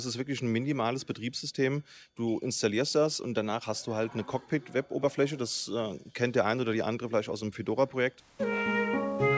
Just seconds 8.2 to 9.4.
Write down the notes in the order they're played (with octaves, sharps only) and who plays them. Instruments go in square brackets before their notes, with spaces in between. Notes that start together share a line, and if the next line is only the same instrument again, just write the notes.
[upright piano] G#3 [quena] A#4 C#5
[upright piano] G#3
C#4
[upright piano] C#3 [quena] G#4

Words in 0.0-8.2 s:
Es ist wirklich ein minimales Betriebssystem. Du installierst das und danach hast du halt eine Cockpit-Web-Oberfläche. Das äh, kennt der eine oder die andere vielleicht aus dem Fedora-Projekt.